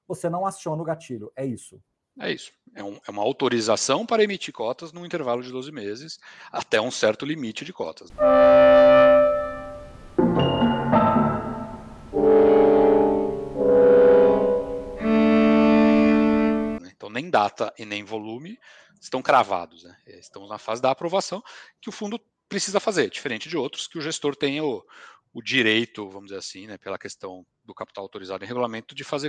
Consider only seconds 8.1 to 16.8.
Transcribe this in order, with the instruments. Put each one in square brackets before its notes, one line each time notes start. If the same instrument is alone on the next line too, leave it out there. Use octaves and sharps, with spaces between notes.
[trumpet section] C4 D5
[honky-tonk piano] A#2 F3
F#1 C#3 F7
D#2
A1 D#5 A5 A#5 E6
D2
[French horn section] C#3 G#3 D4 G4 A4
C3 G3 G#3 C#4 B4
[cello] A3 D4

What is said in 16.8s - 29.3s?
Né? Então, nem data e nem volume estão cravados. Né? Estamos na fase da aprovação que o fundo precisa fazer, diferente de outros, que o gestor tem o, o direito, vamos dizer assim, né, pela questão do capital autorizado em regulamento de fazer